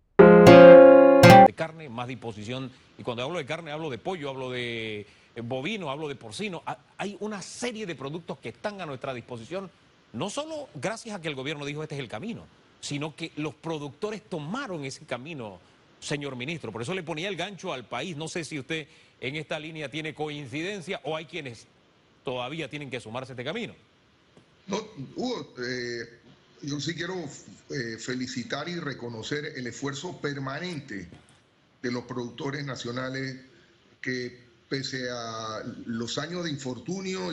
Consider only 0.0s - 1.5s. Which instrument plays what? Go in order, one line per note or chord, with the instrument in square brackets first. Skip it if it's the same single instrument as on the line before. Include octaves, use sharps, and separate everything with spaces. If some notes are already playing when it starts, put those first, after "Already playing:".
[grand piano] F3 G#3
[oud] F3 [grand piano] C#4 F4
[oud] F3
G3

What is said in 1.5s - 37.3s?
de carne, más disposición, y cuando hablo de carne hablo de pollo, hablo de eh, bovino, hablo de porcino, hay una serie de productos que están a nuestra disposición, no solo gracias a que el gobierno dijo este es el camino, sino que los productores tomaron ese camino, señor ministro. Por eso le ponía el gancho al país. No sé si usted en esta línea tiene coincidencia o hay quienes todavía tienen que sumarse a este camino. No, Hugo, eh, yo sí quiero eh, felicitar y reconocer el esfuerzo permanente de los productores nacionales que pese a los años de infortunio